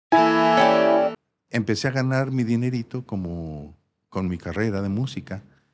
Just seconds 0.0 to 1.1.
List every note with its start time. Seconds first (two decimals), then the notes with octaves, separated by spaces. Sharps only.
0.12 E3 A#3 E4 A4 G#5
0.57 C#4 G4 D5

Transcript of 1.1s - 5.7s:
empecé a ganar mi dinerito como, con mi carrera de música